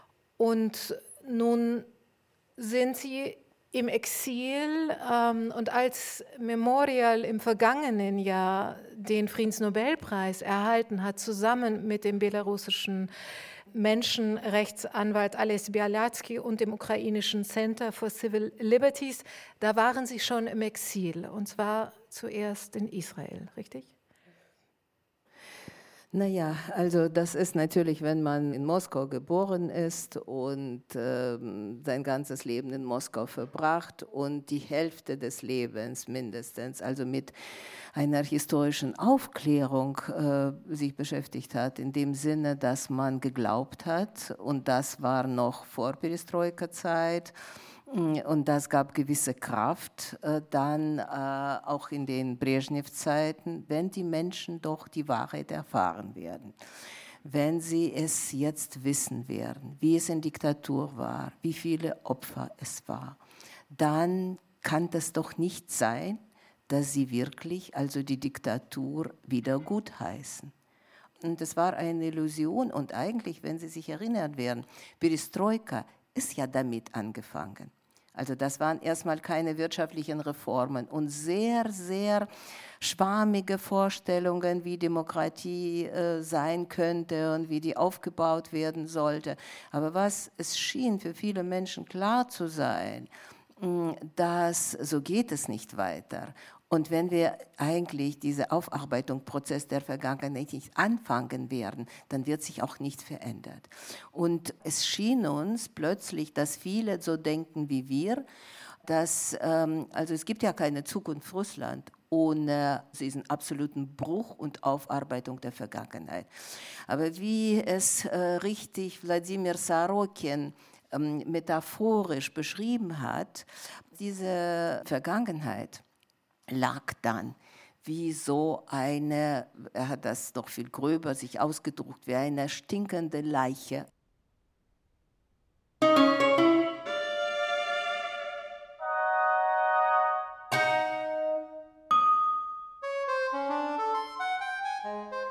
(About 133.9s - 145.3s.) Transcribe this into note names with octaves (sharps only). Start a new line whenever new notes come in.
D#4
C#4
C#5
E4
D5 F5
C#5 D#5 F#5 A#5 D#6
D#4 F#5 A#5
D#6
C#5
C5
C#4
D4
A4
C6
F#5
G5
G#5
G#3
C5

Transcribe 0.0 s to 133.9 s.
Und nun sind sie im Exil ähm, und als Memorial im vergangenen Jahr den Friedensnobelpreis erhalten hat, zusammen mit dem belarussischen Menschenrechtsanwalt Ales Bialatsky und dem ukrainischen Center for Civil Liberties. Da waren Sie schon im Exil und zwar zuerst in Israel, richtig? Naja, also das ist natürlich, wenn man in Moskau geboren ist und äh, sein ganzes Leben in Moskau verbracht und die Hälfte des Lebens mindestens, also mit einer historischen Aufklärung äh, sich beschäftigt hat, in dem Sinne, dass man geglaubt hat, und das war noch vor Perestroika-Zeit, und das gab gewisse Kraft äh, dann äh, auch in den Brezhnev-Zeiten, wenn die Menschen doch die Wahrheit erfahren werden. Wenn sie es jetzt wissen werden, wie es in Diktatur war, wie viele Opfer es war, dann kann das doch nicht sein, dass sie wirklich also die Diktatur wieder gutheißen. Und es war eine Illusion und eigentlich, wenn Sie sich erinnern werden, Perestroika ist ja damit angefangen. Also das waren erstmal keine wirtschaftlichen Reformen und sehr, sehr schwammige Vorstellungen, wie Demokratie äh, sein könnte und wie die aufgebaut werden sollte. Aber was es schien für viele Menschen klar zu sein, dass so geht es nicht weiter. Und wenn wir eigentlich diese Aufarbeitungsprozess der Vergangenheit nicht anfangen werden, dann wird sich auch nichts verändert. Und es schien uns plötzlich, dass viele so denken wie wir, dass, ähm, also es gibt ja keine Zukunft Russland ohne diesen absoluten Bruch und Aufarbeitung der Vergangenheit. Aber wie es äh, richtig Wladimir Sarokin ähm, metaphorisch beschrieben hat, diese Vergangenheit, lag dann wie so eine, er hat das noch viel gröber sich ausgedruckt, wie eine stinkende Leiche